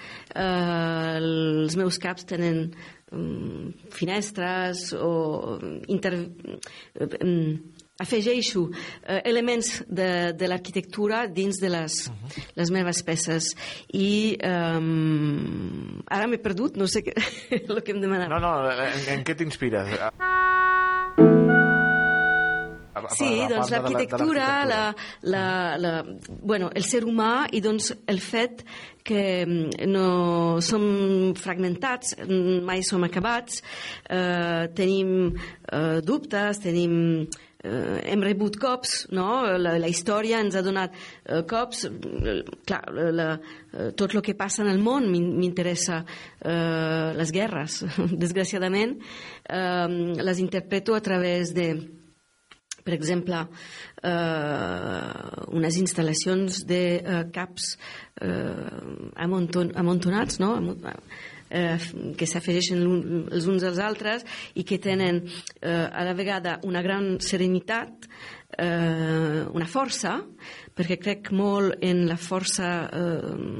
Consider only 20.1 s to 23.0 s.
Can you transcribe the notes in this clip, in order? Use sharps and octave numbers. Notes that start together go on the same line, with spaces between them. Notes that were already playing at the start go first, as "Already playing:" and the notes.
F#4
E3 A3 B3
F#5